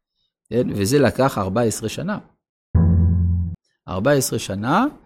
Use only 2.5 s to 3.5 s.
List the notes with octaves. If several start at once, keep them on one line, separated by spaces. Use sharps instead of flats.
F2 A2 E3